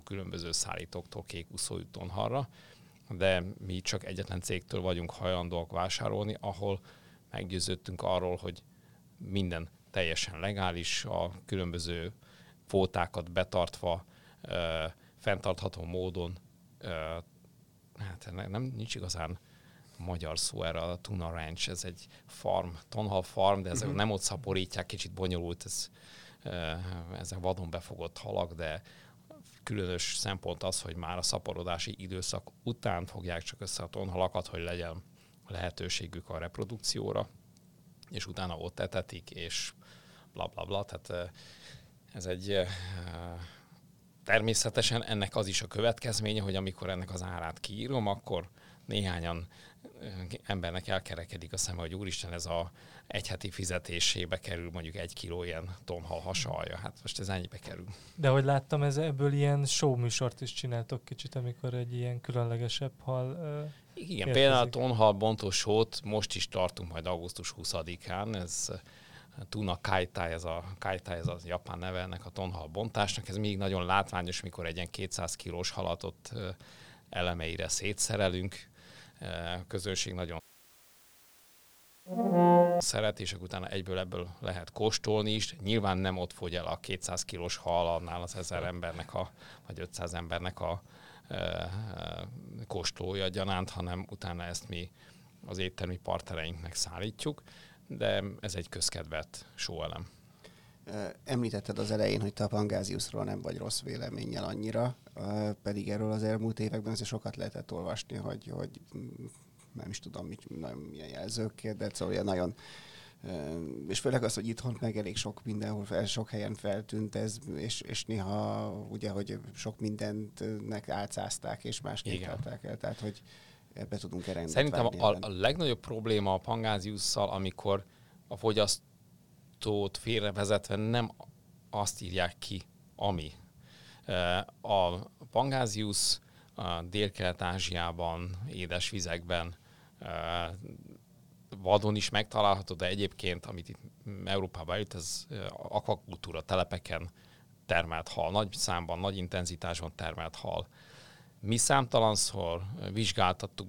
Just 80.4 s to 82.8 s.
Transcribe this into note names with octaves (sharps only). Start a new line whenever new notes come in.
F#3
A#3
G3
F3